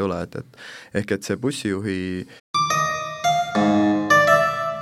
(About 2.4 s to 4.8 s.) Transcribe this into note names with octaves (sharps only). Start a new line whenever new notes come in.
D6
D#5
F5
G#2
D5
E5